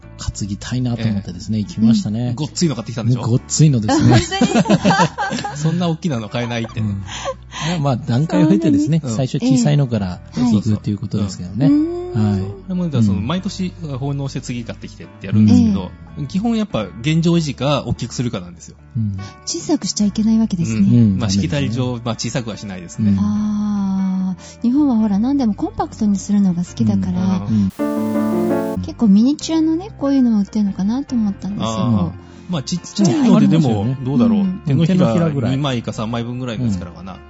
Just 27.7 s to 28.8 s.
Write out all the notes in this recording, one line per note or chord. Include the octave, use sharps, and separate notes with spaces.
A3 D4
A2
A2 D4
F3
A3 C#4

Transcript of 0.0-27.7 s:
担ぎたいなと思ってですね、行きましたね。ごっついの買ってきたんでしょ？ごっついのですね。そんな大きなの買えないって。うん。まあ、段階を経てですね、最初小さいのからええ。行くっていうことですけどね。はでも、その、うん。毎年、奉納して次買ってきてってやるんですけど、基本やっぱ現状維持か大きくするかなんですよ。い。うん。小さくしちゃいけないわけですうね。うん。まあ、しきたり上、まあ、小さくはしないですね。うん。ああ、日本はほら何でもコンパクトにするのが好きだから、うん。